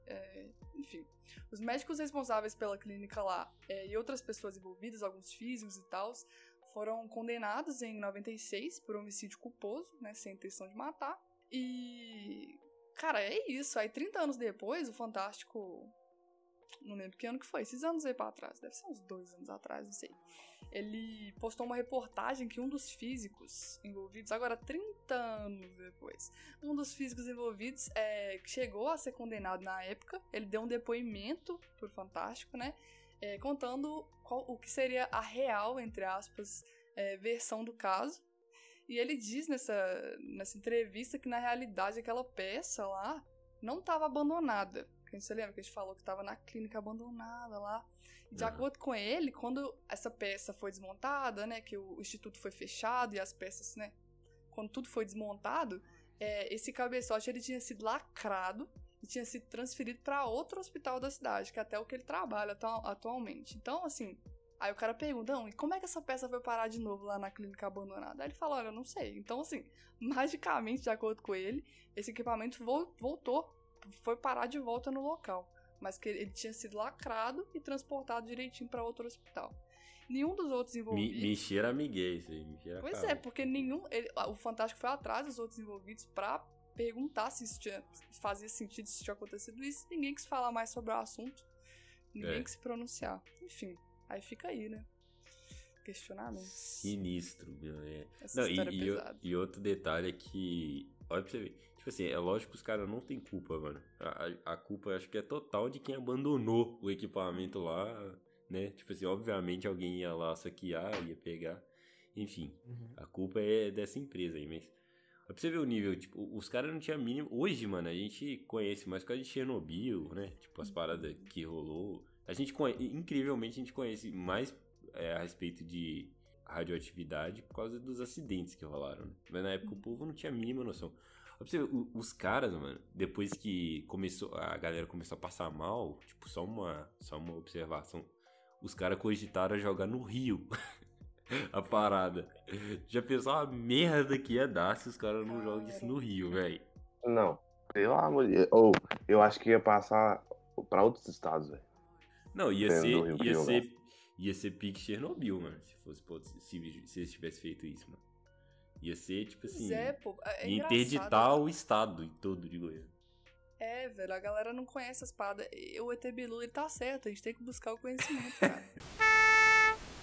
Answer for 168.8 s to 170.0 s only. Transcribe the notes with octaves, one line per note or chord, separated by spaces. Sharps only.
A4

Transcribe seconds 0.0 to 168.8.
é, enfim, os médicos responsáveis pela clínica lá é, e outras pessoas envolvidas, alguns físicos e tal, foram condenados em 96 por homicídio culposo, né, sem intenção de matar. E, cara, é isso. Aí, 30 anos depois, o Fantástico... Não lembro que ano que foi, esses anos aí pra trás, deve ser uns dois anos atrás, não sei. Ele postou uma reportagem que um dos físicos envolvidos, agora 30 anos depois, um dos físicos envolvidos é, chegou a ser condenado na época. Ele deu um depoimento pro Fantástico, né? é, contando qual- o que seria a real, entre aspas, é, versão do caso. E ele diz nessa, nessa entrevista que, na realidade, aquela peça lá não estava abandonada. Que Você lembra que a gente falou que estava na clínica abandonada lá? E de Aham. acordo com ele, quando essa peça foi desmontada, né, que o instituto foi fechado e as peças, né, quando tudo foi desmontado, é, esse cabeçote ele tinha sido lacrado e tinha sido transferido para outro hospital da cidade, que é até o que ele trabalha atu- atualmente. Então, assim, aí o cara pergunta, não, e como é que essa peça foi parar de novo lá na clínica abandonada? Aí ele fala, olha, eu não sei. Então, assim, magicamente, de acordo com ele, esse equipamento vol- voltou, foi parar de volta no local. Mas que ele tinha sido lacrado e transportado direitinho para outro hospital. Nenhum dos outros Me, envolvidos. me cheira amiguei isso aí, me cheira Pois cara. é, porque nenhum. ele- o Fantástico foi atrás dos outros envolvidos pra perguntar se isso tinha, se fazia sentido, se tinha acontecido isso. Ninguém quis falar mais sobre o assunto. Ninguém É. quis se pronunciar. Enfim, aí fica aí, né? Questionamento. Sinistro, meu. É. Essa Não, e, é e e outro detalhe é que. Olha pra você ver. Tipo assim, é lógico que os caras não têm culpa, mano. A, a- culpa acho que é total de quem abandonou o equipamento lá, né? Tipo assim, obviamente alguém ia lá saquear, ia pegar. Enfim, Uhum. a culpa é dessa empresa aí, mas. Pra você ver o nível, tipo, os caras não tinham mínimo. Hoje, mano, a gente conhece mais por causa de Chernobyl, né? Tipo, as paradas que rolou. A gente conhece, incrivelmente, a gente conhece mais é, a respeito de radioatividade por causa dos acidentes que rolaram, né? Mas na época o povo não tinha a mínima noção. Pra você ver, o- os caras, mano, depois que começou, a galera começou a passar mal, tipo, só uma, só uma observação. Os caras cogitaram a jogar no Rio. a parada. Já pensou a merda que ia dar se os caras não jogam isso no Rio, velho? Não, pelo amor de Deus. Ou, eu acho que ia passar pra outros estados, velho. Não, ia É, ser, ia ser, ia ser pique Chernobyl, mano, se fosse, pô, se, se eles tivessem feito isso, mano. Ia ser, tipo assim, é, pô. É, é interditar o estado todo de Goiânia. É, velho, a galera não conhece as paradas. E O ET Bilu, ele tá certo, a gente tem que buscar o conhecimento, cara.